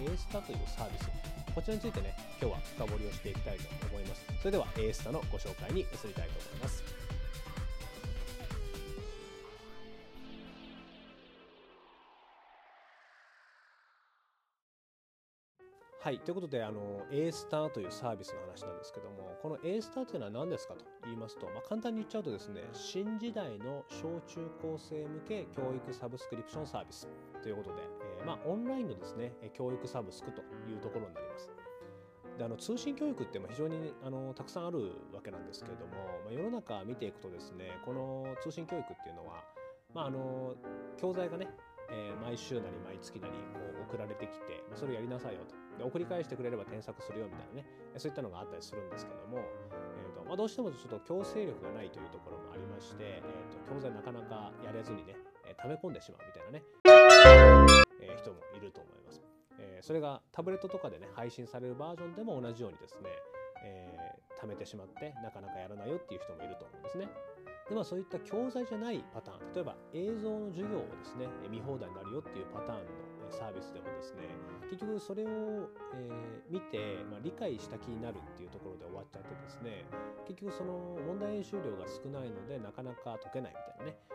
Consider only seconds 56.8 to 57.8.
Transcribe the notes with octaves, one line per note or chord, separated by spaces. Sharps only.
F#4 D#5
E5 E6 F#6 A6 B6
C#2 C5
D6 E6 G#6 D7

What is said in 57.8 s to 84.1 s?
えー、人もいると思います、え、それがタブレットとかでね配信されるバージョンでも同じようにですね、えー、貯めてしまってなかなかやらないよっていう人もいると思うんですね。でまあそういった教材じゃないパターン例えば映像の授業をですね見放題になるよっていうパターンのサービスでもですね結局それを、え、見て、まあ、理解した気になるっていうところで終わっちゃってですね結局その問題演習量が少ないのでなかなか解けないみたいなね、